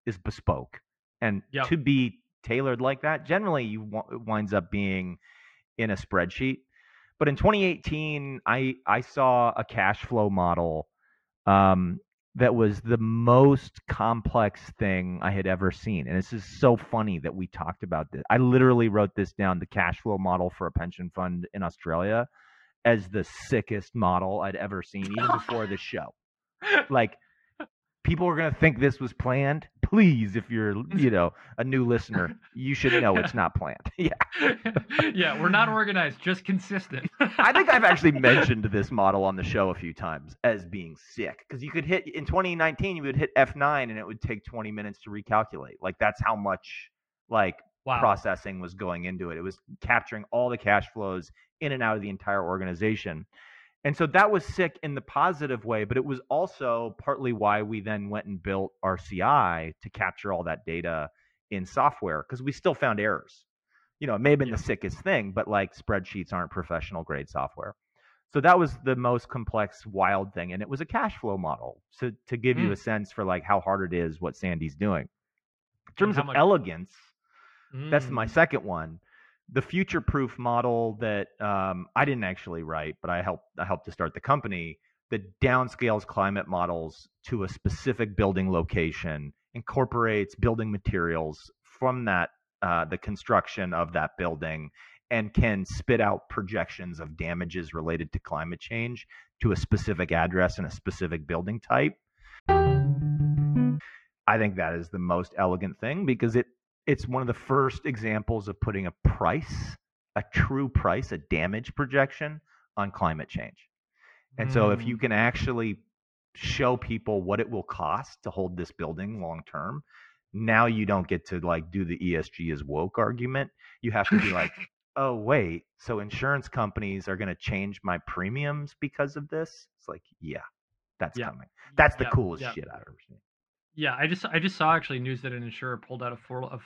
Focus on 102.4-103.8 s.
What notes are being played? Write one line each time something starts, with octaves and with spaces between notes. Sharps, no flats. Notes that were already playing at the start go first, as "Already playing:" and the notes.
E2 G4
C#3
D3
D3
D3
D3
B3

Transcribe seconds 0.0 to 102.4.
is bespoke, and Yep. to be tailored like that, generally you it winds up being in a spreadsheet. But in 2018, I I saw a cash flow model um, that was the most complex thing I had ever seen, and this is so funny that we talked about this. I literally wrote this down: the cash flow model for a pension fund in Australia as the sickest model I'd ever seen, even before this show like people are going to think this was planned please if you're you know a new listener you should know it's not planned yeah yeah, we're not organized, just consistent. i think i've actually mentioned this model on the show a few times as being sick because you could hit in 2019 you would hit f9 and it would take 20 minutes to recalculate like that's how much like wow. processing was going into it. It was capturing all the cash flows in and out of the entire organization. And so that was sick in the positive way, but it was also partly why we then went and built RCI to capture all that data in software because we still found errors. You know, it may have been Yeah. the sickest thing, but like spreadsheets aren't professional grade software. So that was the most complex, wild thing. And it was a cash flow model. So to give you Mm. a sense for like how hard it is what Sandy's doing. In terms of much- elegance, that's my Mm. second one. The future proof model that um, I didn't actually write, but I helped I helped to start the company that downscales climate models to a specific building location, incorporates building materials from that uh, the construction of that building, and can spit out projections of damages related to climate change to a specific address and a specific building type.